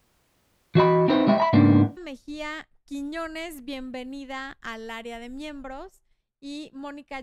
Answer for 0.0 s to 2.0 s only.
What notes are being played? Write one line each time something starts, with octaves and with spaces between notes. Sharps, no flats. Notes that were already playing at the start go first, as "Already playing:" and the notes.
E3 F#4 D#5 B5
C4 D#4 E4 B4 C5
G3 G#3 E4 E5
E5 A#5 B5
G#2 C#3 A#3 B3 D4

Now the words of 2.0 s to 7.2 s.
Mejía Quiñones, bienvenida al área de miembros. Y Mónica